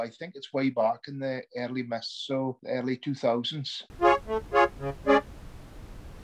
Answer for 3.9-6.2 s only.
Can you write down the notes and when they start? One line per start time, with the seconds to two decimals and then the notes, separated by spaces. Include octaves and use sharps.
4.01 F4 G#4 C#5
4.27 A3
4.54 F4 G#4 C#5
4.80 C#3
5.07 G#3 C#4 G#4 D5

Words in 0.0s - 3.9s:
I think it's way back in the early mist, so early 2000s.